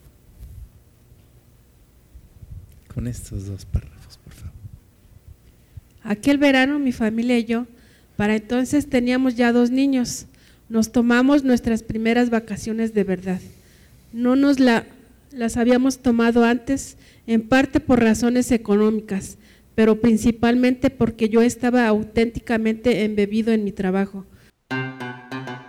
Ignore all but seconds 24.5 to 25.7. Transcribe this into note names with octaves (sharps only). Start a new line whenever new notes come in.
C3
B2
C3
B2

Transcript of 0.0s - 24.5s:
Con estos dos párrafos, por favor. Aquel verano mi familia y yo, para entonces teníamos ya dos niños, nos tomamos nuestras primeras vacaciones de verdad. No nos la las habíamos tomado antes, en parte por razones económicas, pero principalmente porque yo estaba auténticamente embebido en mi trabajo.